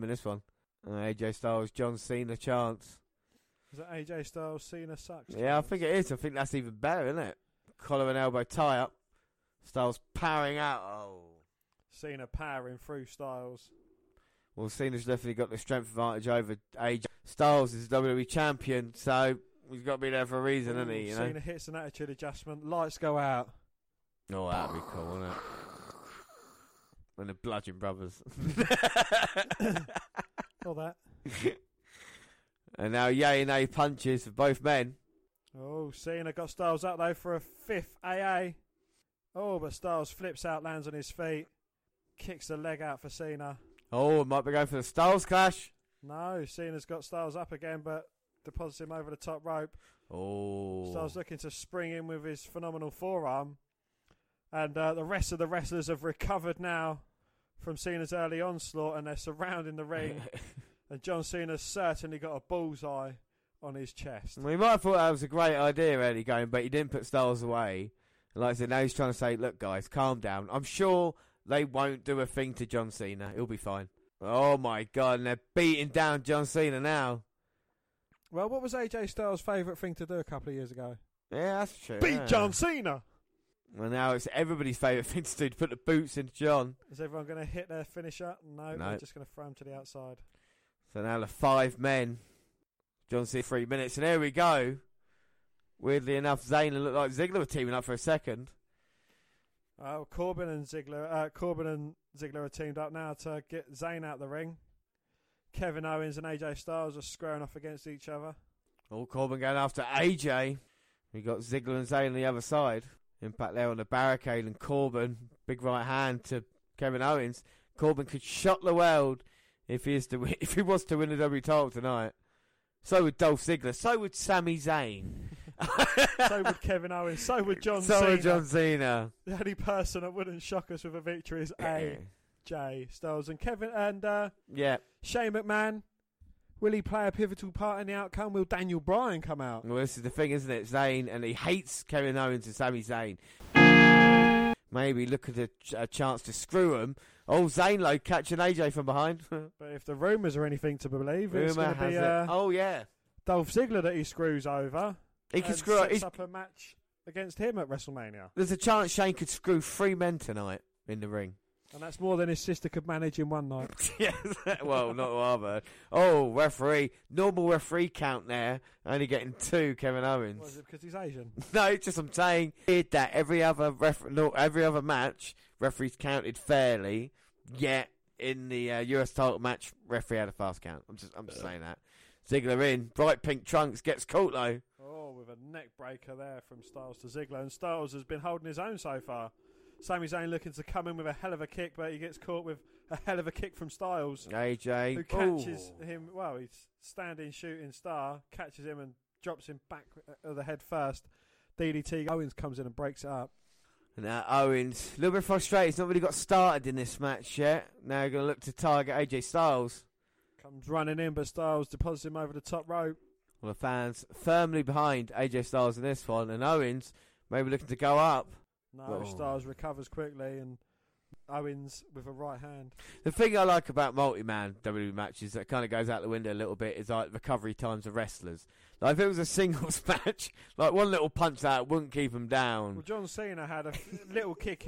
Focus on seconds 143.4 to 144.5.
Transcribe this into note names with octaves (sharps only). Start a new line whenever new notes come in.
D3 F3 A#3 G#4 G#5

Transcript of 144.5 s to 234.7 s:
Maybe look at a, a chance to screw him. Oh, Zayn low catching AJ from behind. But if the rumours are anything to believe, it's Rumour going to be uh, Oh yeah, Dolph Ziggler that he screws over. He can screw- sets up a match against him at WrestleMania, there's a chance Shane could screw three men tonight in the ring. And that's more than his sister could manage in one night. yes, well, not what Oh, referee, normal referee count there. Only getting two, Kevin Owens. Was it because he's Asian? No, it's just I'm saying did that every other ref- no, every other match referees counted fairly. Yet in the uh, US title match, referee had a fast count. I'm just I'm just saying that. Ziggler in bright pink trunks gets caught though. Oh, with a neck breaker there from Styles to Ziggler, and Styles has been holding his own so far. Sami Zayn looking to come in with a hell of a kick, but he gets caught with a hell of a kick from Styles. AJ who catches Ooh. him. Well, he's standing shooting star, catches him and drops him back uh, of the head first. DDT Owens comes in and breaks it up. Now uh, Owens a little bit frustrated. He's not really got started in this match yet. Now going to look to target AJ Styles. Comes running in, but Styles deposits him over the top rope. Well, the fans firmly behind AJ Styles in this one, and Owens maybe looking to go up. No, Oh. Styles recovers quickly, and Owens with a right hand. The thing I like about multi-man WWE matches that kind of goes out the window a little bit is like recovery times of wrestlers. Like if it was a singles match, like one little punch out wouldn't keep him down. Well, John Cena had a little kick